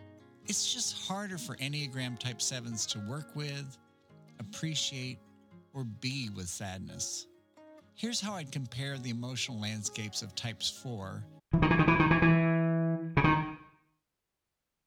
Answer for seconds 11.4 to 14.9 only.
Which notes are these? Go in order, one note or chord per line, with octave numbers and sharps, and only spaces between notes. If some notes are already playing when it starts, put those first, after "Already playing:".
E3
D#3
E3
D#3
E3
D#3
E3
E3
C#3
D#3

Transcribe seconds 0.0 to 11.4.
It's just harder for Enneagram Type 7s to work with, appreciate, or be with sadness. Here's how I'd compare the emotional landscapes of Types 4